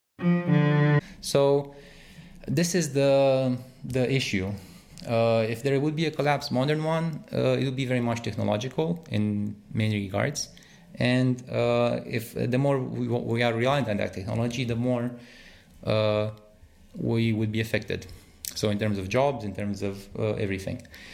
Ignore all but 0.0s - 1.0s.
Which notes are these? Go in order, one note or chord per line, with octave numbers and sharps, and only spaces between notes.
F3
D3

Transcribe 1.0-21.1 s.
So this is the the issue. Uh, if there would be a collapse, modern one, uh, it would be very much technological in many regards. And uh, if the more we, we, are reliant on that technology, the more we would be affected. So in terms of jobs, in terms of uh, everything.